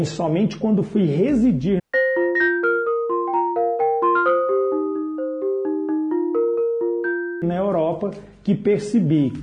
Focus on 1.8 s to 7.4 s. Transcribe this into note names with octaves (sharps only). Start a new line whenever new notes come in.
C5 A#6
F4
A#6
F4 G6
A#4 F6
A#4 D#6
F4 C6
G5
F4 A#5
A#4 F5
A#4 G5
F4 C6
F6
C5 D#6
G4
D#4
D#4
C5
G4
D#4
D#4
F4
A#4
A#4
F4
F4 G6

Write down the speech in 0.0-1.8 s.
somente quando fui residir